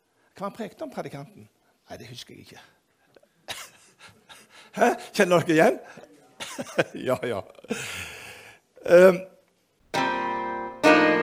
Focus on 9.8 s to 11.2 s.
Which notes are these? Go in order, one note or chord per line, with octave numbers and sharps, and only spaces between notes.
A#2 G3 C4
A2 F3 A#3 D4 D#4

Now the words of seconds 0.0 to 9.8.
Hva har han prekt om, predikanten? Nei, det husker jeg ikke. Hæ? Kjenner dere igjen? ja, ja. Um,